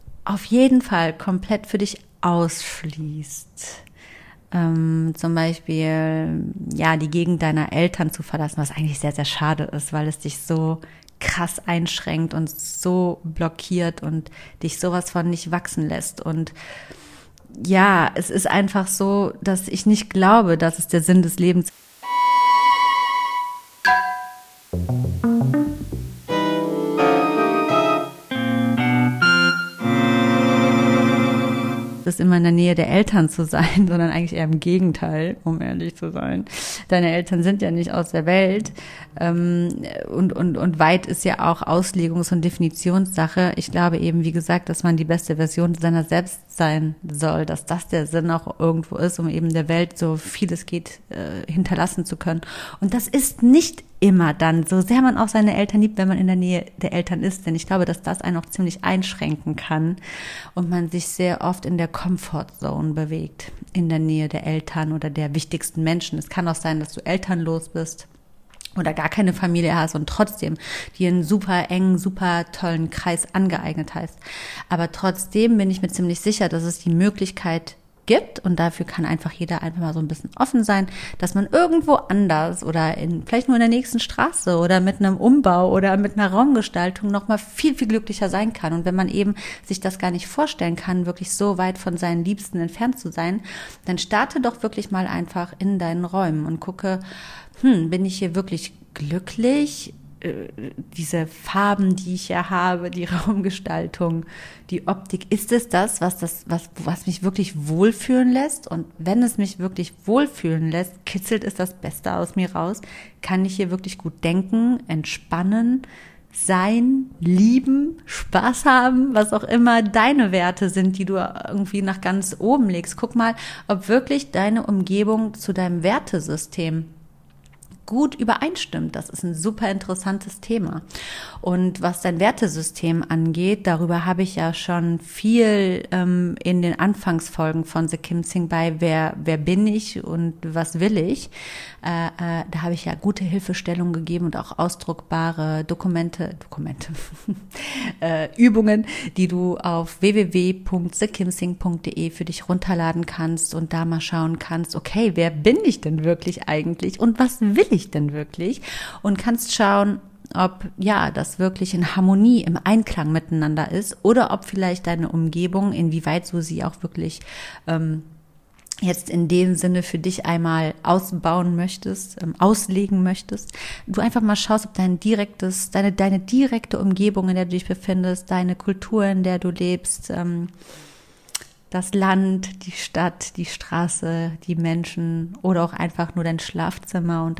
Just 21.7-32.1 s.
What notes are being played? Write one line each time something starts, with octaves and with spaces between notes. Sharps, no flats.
B5 C#6
F#5 B5 G6 G#6
F2
B2
F2
A#3
C3
D4
F1
F#1
B1
E3 G3 D#4 B4
D4 A4
D3 F3 C#4 D#4 D#6
A3 A#3 G4
C#3 F3 G#4 D#5 E5
A#2 C4
B2 D4 F#5
F3 C4 F6
A#2 C#3 C4 C5 D6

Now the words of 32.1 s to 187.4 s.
ist, immer in der Nähe der Eltern zu sein, sondern eigentlich eher im Gegenteil, um ehrlich zu sein. Deine Eltern sind ja nicht aus der Welt ähm, und, und, und weit ist ja auch Auslegungs- und Definitionssache. Ich glaube eben, wie gesagt, dass man die beste Version seiner selbst sein soll, dass das der Sinn auch irgendwo ist, um eben der Welt so viel es geht äh, hinterlassen zu können. Und das ist nicht immer dann, so sehr man auch seine Eltern liebt, wenn man in der Nähe der Eltern ist. Denn ich glaube, dass das einen auch ziemlich einschränken kann und man sich sehr oft in der Comfortzone bewegt, in der Nähe der Eltern oder der wichtigsten Menschen. Es kann auch sein, dass du elternlos bist oder gar keine Familie hast und trotzdem dir einen super engen, super tollen Kreis angeeignet hast. Aber trotzdem bin ich mir ziemlich sicher, dass es die Möglichkeit gibt und dafür kann einfach jeder einfach mal so ein bisschen offen sein, dass man irgendwo anders oder in vielleicht nur in der nächsten Straße oder mit einem Umbau oder mit einer Raumgestaltung noch mal viel viel glücklicher sein kann und wenn man eben sich das gar nicht vorstellen kann, wirklich so weit von seinen Liebsten entfernt zu sein, dann starte doch wirklich mal einfach in deinen Räumen und gucke, hm, bin ich hier wirklich glücklich? Äh, diese Farben, die ich ja habe, die Raumgestaltung, die Optik, ist es das, was das, was, was mich wirklich wohlfühlen lässt? Und wenn es mich wirklich wohlfühlen lässt, kitzelt es das Beste aus mir raus, kann ich hier wirklich gut denken, entspannen, sein, lieben, Spaß haben, was auch immer deine Werte sind, die du irgendwie nach ganz oben legst. Guck mal, ob wirklich deine Umgebung zu deinem Wertesystem gut übereinstimmt. Das ist ein super interessantes Thema. Und was dein Wertesystem angeht, darüber habe ich ja schon viel ähm, in den Anfangsfolgen von The Kim Sing bei Wer, wer bin ich und was will ich? Äh, äh, da habe ich ja gute Hilfestellungen gegeben und auch ausdruckbare Dokumente, Dokumente, äh, Übungen, die du auf www.thekimsing.de für dich runterladen kannst und da mal schauen kannst, okay, wer bin ich denn wirklich eigentlich und was will ich denn wirklich? Und kannst schauen, ob ja, das wirklich in Harmonie, im Einklang miteinander ist oder ob vielleicht deine Umgebung, inwieweit du sie auch wirklich ähm, jetzt in dem Sinne für dich einmal ausbauen möchtest, ähm, auslegen möchtest, du einfach mal schaust, ob dein direktes, deine, deine direkte Umgebung, in der du dich befindest, deine Kultur, in der du lebst, ähm, das Land, die Stadt, die Straße, die Menschen oder auch einfach nur dein Schlafzimmer und